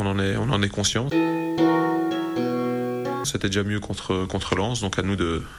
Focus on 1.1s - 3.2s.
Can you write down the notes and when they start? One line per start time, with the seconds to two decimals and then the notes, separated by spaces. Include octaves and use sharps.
1.11 E3 A4 D#5
1.58 E3 F#3 F#4 A#4
2.11 C#5 E5
2.36 B2
3.05 C#4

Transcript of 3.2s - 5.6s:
C'était déjà mieux contre contre Lens, donc à nous de,